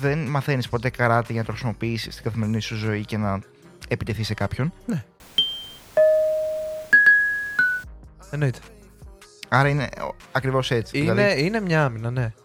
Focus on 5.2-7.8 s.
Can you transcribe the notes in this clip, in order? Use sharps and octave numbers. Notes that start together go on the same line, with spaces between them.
G7
D#5
G#6
G#6
F#6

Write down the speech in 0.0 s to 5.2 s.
Δεν μαθαίνεις ποτέ καράτε για να το χρησιμοποιήσεις στην καθημερινή σου ζωή και να επιτεθεί σε κάποιον.